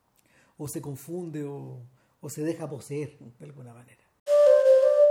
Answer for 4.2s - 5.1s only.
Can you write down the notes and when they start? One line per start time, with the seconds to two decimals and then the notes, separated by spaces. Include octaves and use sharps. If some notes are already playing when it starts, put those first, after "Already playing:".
4.28 D5
4.47 C5
4.65 C5
4.83 D5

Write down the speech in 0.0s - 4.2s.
o se confunde o, o se deja poseer de alguna manera.